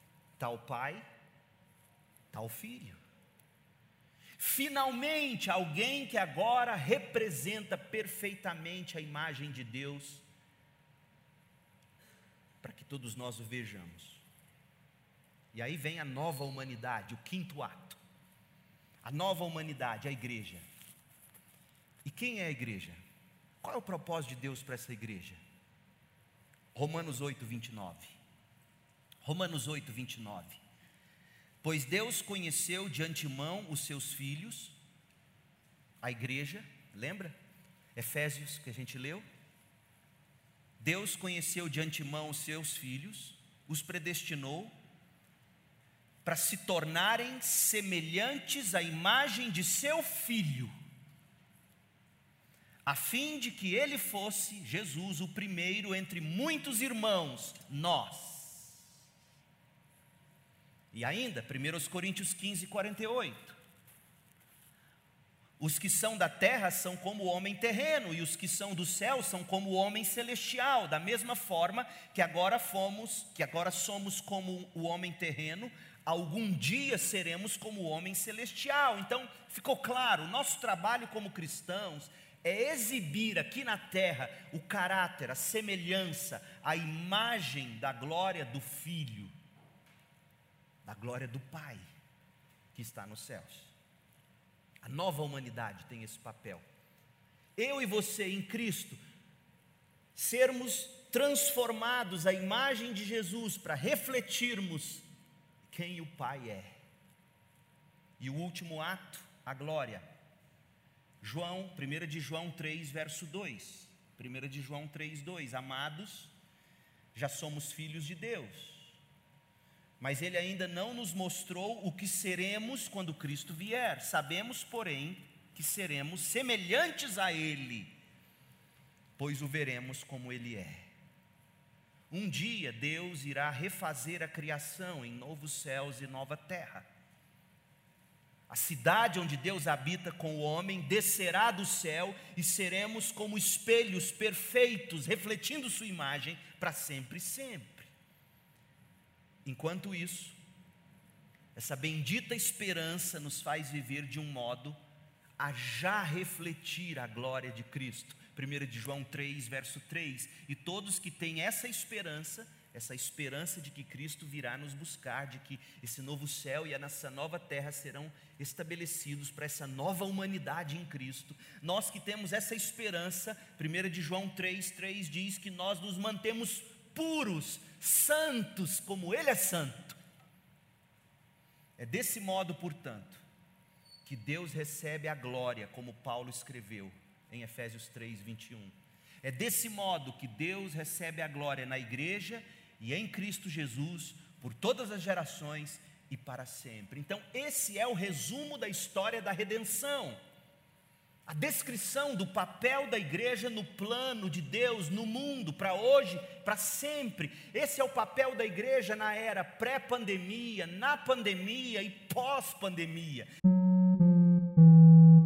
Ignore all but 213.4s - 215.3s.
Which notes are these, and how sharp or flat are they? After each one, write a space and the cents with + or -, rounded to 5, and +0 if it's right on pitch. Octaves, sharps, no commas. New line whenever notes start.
F#3 -10
F3 +0
E3 -15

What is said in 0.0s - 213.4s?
Está o Pai, está o Filho. Finalmente, alguém que agora representa perfeitamente a imagem de Deus, para que todos nós o vejamos. E aí vem a nova humanidade, o quinto ato. A nova humanidade, a igreja. E quem é a igreja? Qual é o propósito de Deus para essa igreja? Romanos 8, 29. Romanos 8, 29. Pois Deus conheceu de antemão os seus filhos, a igreja, lembra? Efésios que a gente leu. Deus conheceu de antemão os seus filhos, os predestinou para se tornarem semelhantes à imagem de seu filho, a fim de que ele fosse, Jesus, o primeiro entre muitos irmãos, nós. E ainda, 1 Coríntios 15, 48. Os que são da terra são como o homem terreno, e os que são do céu são como o homem celestial, da mesma forma que agora fomos, que agora somos como o homem terreno, algum dia seremos como o homem celestial. Então, ficou claro, o nosso trabalho como cristãos é exibir aqui na terra o caráter, a semelhança, a imagem da glória do Filho, da glória do Pai que está nos céus. A nova humanidade tem esse papel. Eu e você em Cristo sermos transformados à imagem de Jesus para refletirmos quem o Pai é. E o último ato, a glória. João, 1 de João 3, verso 2. 1 de João 3, 2. Amados, já somos filhos de Deus mas ele ainda não nos mostrou o que seremos quando Cristo vier. Sabemos, porém, que seremos semelhantes a Ele, pois o veremos como Ele é. Um dia Deus irá refazer a criação em novos céus e nova terra. A cidade onde Deus habita com o homem descerá do céu e seremos como espelhos perfeitos, refletindo Sua imagem para sempre e sempre. Enquanto isso, essa bendita esperança nos faz viver de um modo a já refletir a glória de Cristo. 1 de João 3, verso 3. E todos que têm essa esperança, essa esperança de que Cristo virá nos buscar, de que esse novo céu e essa nova terra serão estabelecidos para essa nova humanidade em Cristo. Nós que temos essa esperança, 1 de João 3, 3 diz que nós nos mantemos puros, santos, como Ele é santo. É desse modo, portanto, que Deus recebe a glória, como Paulo escreveu em Efésios 3, 21. É desse modo que Deus recebe a glória na igreja e em Cristo Jesus, por todas as gerações e para sempre. Então, esse é o resumo da história da redenção a descrição do papel da igreja no plano de Deus, no mundo, para hoje, para sempre. Esse é o papel da igreja na era pré-pandemia, na pandemia e pós-pandemia.